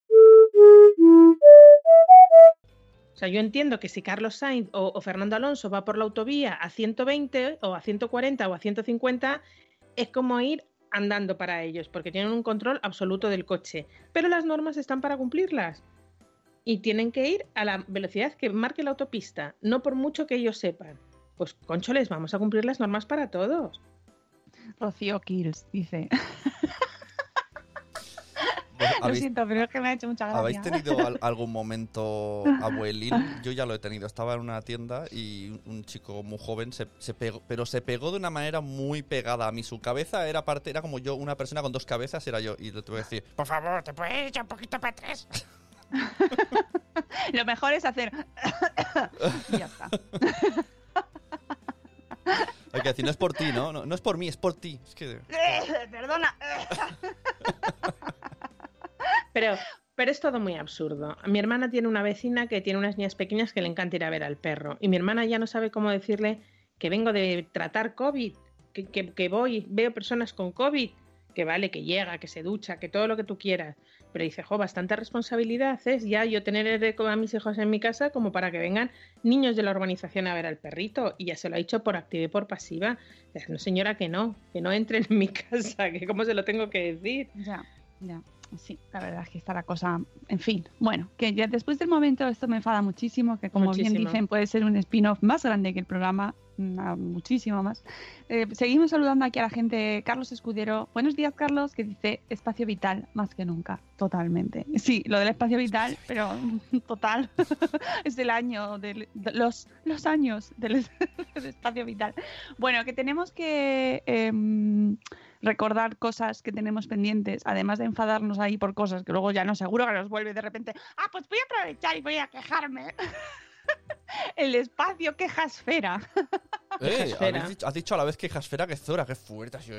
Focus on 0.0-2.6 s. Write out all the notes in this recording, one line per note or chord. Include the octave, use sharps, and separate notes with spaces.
A4
G#4
E4
D5
E5
F#5
E5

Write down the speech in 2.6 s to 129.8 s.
O sea, yo entiendo que si Carlos Sainz o, Fernando Alonso va por la autovía a 120 o a 140 o a 150, es como ir andando para ellos, porque tienen un control absoluto del coche. Pero las normas están para cumplirlas. Y tienen que ir a la velocidad que marque la autopista, no por mucho que ellos sepan. Pues, concholes, vamos a cumplir las normas para todos. Rocío Kills dice. ¿Vos Lo siento, pero es que me ha hecho mucha gracia. ¿Habéis tenido al- algún momento abuelil? Yo ya lo he tenido. Estaba en una tienda y un, un chico muy joven se, se pegó, pero se pegó de una manera muy pegada a mí. Su cabeza era parte, era como yo, una persona con dos cabezas era yo. Y le tuve que decir, por favor, te puedes echar un poquito para atrás. Lo mejor es hacer. y ya está. Hay que decir, no es por ti, ¿no? No, no es por mí, es por ti. Es que... Perdona. Pero, pero es todo muy absurdo. Mi hermana tiene una vecina que tiene unas niñas pequeñas que le encanta ir a ver al perro. Y mi hermana ya no sabe cómo decirle que vengo de tratar COVID, que, que- que voy, veo personas con COVID, que vale, que llega, que se ducha, que todo lo que tú quieras. Pero dice, jo, bastante responsabilidad es ya yo tener a mis hijos en mi casa como para que vengan niños de la urbanización a ver al perrito. Y ya se lo ha dicho por activa y por pasiva. No, señora, que no, que no entren en mi casa, que cómo se lo tengo que decir. Ya, ya. Sí, la verdad es que está la cosa. En fin, bueno, que ya después del momento esto me enfada muchísimo, que como bien dicen puede ser un spin-off más grande que el programa, muchísimo más. Eh, seguimos saludando aquí a la gente. Carlos Escudero, buenos días Carlos, que dice espacio vital más que nunca, totalmente. Sí, lo del espacio vital, pero total, es el año, de los, los años del, espacio vital. Bueno, que tenemos que em, recordar cosas que tenemos pendientes, además de enfadarnos ahí por cosas que luego ya no seguro que nos vuelve de repente, ah, pues voy a aprovechar y voy a quejarme. El espacio quejasfera. Eh, Jasfera. habéis dicho- has dicho a la vez que Jasfera que Zora, qué fuerte ha sido